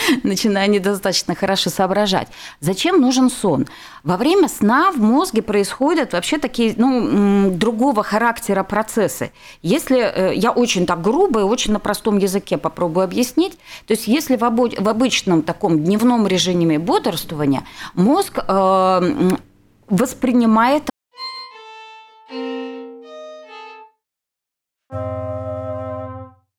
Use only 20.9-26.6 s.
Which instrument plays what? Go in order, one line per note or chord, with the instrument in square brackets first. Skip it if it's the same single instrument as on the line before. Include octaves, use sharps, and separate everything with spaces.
[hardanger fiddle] B4 C6
A4
C4 A#4
D#5
G#4 A4
[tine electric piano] F#2 A2 [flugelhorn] C4 [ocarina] D#5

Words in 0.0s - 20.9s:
начинаю недостаточно хорошо соображать. Зачем нужен сон? Во время сна в мозге происходят вообще такие, ну, другого характера процессы. Если э, я очень так грубо и очень на простом языке попробую объяснить, то есть если в, обычном таком дневном режиме бодрствования мозг э, воспринимает,